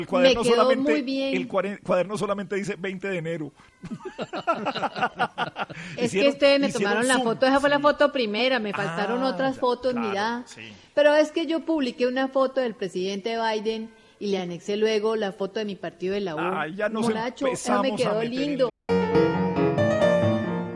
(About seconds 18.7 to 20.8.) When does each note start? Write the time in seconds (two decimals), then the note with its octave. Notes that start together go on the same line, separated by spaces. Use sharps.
18.89 F#2 A#4
19.02 A4
19.12 C#3 E3 A#4
19.34 F#2
19.56 C#3 E3
19.77 A2 D5
19.90 D#5
20.00 F3 A#3 D5
20.22 A2
20.44 F3 A#3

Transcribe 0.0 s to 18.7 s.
el cuaderno Me quedó solamente muy bien. el cuaderno solamente dice 20 de enero. es Hicieron- que ustedes me tomaron la foto, esa fue la foto primera, me faltaron Ah, otras fotos, claro, mira. sí. Pero es que yo publiqué una foto del presidente Biden y le anexé luego la foto de mi partido de la U. Ay, ya nos Molacho, empezamos me quedó a meter en lindo.